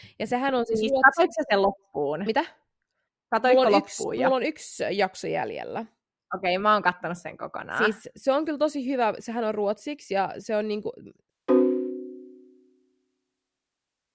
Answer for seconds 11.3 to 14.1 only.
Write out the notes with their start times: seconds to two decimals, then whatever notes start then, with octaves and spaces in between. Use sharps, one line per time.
11.48 C4 D4 F#4 B4 C5